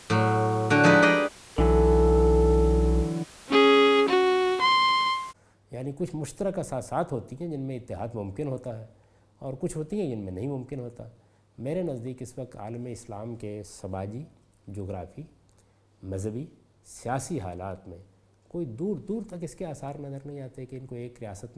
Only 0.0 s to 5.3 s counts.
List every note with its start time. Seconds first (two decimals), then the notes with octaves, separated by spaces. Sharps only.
0.10 A2 F#3
0.70 D3 F#4 A4 G5
0.84 F3 G#3 D#4 E4 B4
1.02 G4 G#4 D5 D#5
1.58 B1 D3 E3 F#3 A4
3.49 C#4 G#4
4.08 F#4
4.61 C6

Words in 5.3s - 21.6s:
یعنی کچھ مشترک اثاثات ہوتی ہیں جن میں اتحاد ممکن ہوتا ہے اور کچھ ہوتی ہیں جن میں نہیں ممکن ہوتا۔ میرے نزدیک اس وقت عالم اسلام کے سماجی، جغرافی، مذہبی، سیاسی حالات میں کوئی دور دور تک اس کے آثار نظر نہیں آتے کہ ان کو ایک ریاست